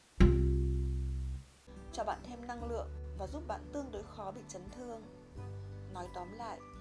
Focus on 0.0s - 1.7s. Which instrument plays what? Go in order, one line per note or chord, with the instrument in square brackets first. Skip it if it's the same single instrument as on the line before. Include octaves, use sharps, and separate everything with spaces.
[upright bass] C2 F4